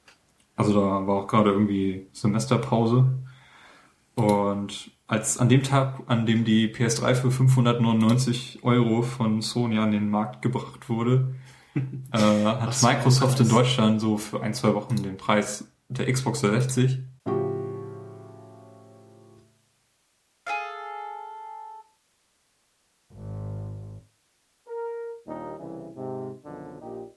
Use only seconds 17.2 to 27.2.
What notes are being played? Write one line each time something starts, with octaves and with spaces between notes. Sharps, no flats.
A2 C#3 F3 F#4 G4
G#4 A4 F5
G#1
A#4
D#2 A#2 G3 D4 D#4
C2 C#3 E3
G#2 C3
B1 F#2 D3 D#3 F3
A#1 A#2 D#4 G4